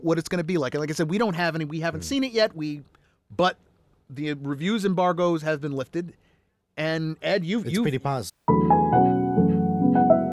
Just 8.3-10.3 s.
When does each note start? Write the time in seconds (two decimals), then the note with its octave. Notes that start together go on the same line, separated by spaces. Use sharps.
8.48 E2 D3 F#3 A3 E4 B5
8.70 G#5
8.92 B2 F#3 C#4 F#5
9.37 F#2 E3 A3 E4
9.80 F#2 C#3 G#3 B3
9.95 F#5
10.10 E5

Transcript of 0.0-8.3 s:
what it's going to be like. And like I said, we don't have any. We haven't seen it yet. We, but the reviews embargoes have been lifted. And Ed, you've It's you pretty positive